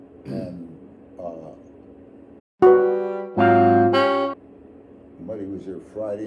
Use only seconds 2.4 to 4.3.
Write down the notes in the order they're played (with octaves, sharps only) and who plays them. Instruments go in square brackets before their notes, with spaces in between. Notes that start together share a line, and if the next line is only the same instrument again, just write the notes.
[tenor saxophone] G3 [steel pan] F#4 B4
[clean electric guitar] G#2 C4 F5 [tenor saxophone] F#3 [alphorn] F4
[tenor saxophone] C#4 [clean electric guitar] G4